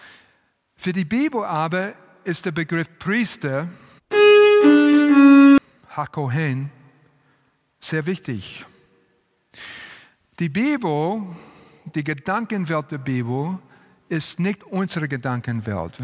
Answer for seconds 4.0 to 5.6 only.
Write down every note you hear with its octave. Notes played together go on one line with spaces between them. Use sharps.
G#4
D4
C#4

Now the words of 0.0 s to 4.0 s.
Für die Bibel aber ist der Begriff Priester,